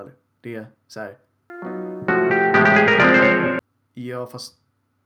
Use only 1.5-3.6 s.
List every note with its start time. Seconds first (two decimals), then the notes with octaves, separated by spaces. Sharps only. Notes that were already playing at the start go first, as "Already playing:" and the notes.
Already playing: F4
1.62 F#3 B3 D#4
2.08 F3 A3 C#4 E4 F#4
2.31 G4
2.54 A2 E3 G#3 B3 G4
2.65 G4
2.76 G#4
2.88 A#4
3.00 F3 G#3 C4 D5
3.14 C5
3.22 C#5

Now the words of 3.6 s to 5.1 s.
ja fast